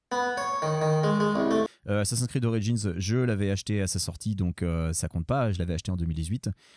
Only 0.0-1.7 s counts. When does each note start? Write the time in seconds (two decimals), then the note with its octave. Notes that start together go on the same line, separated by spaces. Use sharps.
0.12 B3
0.37 C#5
0.62 D#3
0.82 D#3
1.04 G#3
1.20 G#3
1.36 C2
1.51 A3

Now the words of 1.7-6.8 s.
Assassin's Creed Origins, je l'avais acheté à sa sortie, donc ça compte pas, je l'avais acheté en 2018.